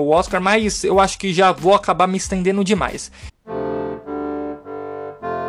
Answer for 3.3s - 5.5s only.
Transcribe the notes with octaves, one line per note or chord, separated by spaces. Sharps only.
D2 C3 F3 A3
D2 D3 G3
G2 D3 G3
F2 C3 A3 F4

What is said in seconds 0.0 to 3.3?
o Oscar, mas eu acho que já vou acabar me estendendo demais.